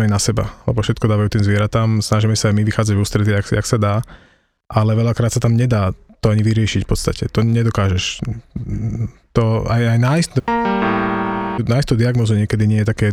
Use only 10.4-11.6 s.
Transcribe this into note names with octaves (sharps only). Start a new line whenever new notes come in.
A#3 A#5
G3
A2